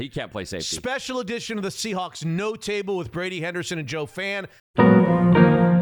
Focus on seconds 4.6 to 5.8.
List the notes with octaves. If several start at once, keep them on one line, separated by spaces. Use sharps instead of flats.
A#2 F#3 G#3 B3 F#4 A#4
F3
D#2 D#3 F3 A#3 D#4 A#4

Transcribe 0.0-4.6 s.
he can't play safety. Special edition of the Seahawks No Table with Brady Henderson and Joe Fann.